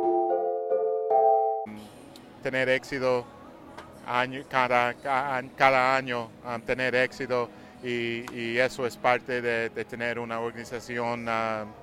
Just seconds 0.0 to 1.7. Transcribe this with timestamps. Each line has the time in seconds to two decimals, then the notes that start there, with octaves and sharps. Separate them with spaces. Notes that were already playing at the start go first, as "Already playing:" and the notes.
Already playing: F4 A4 E5 G5
0.29 A4 C5 F5
0.70 A4 C5 F5
1.10 A4 E5 G5